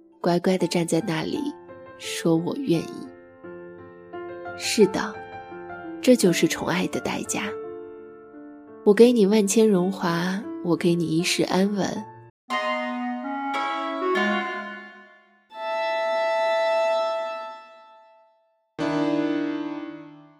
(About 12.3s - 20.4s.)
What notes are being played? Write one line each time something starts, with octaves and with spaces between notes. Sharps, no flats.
B3 D#5 A#5 C6
C#4
E4 C#5 E5
F#4
G#3 F4 F#5
E5 A5
D#3 D4 E4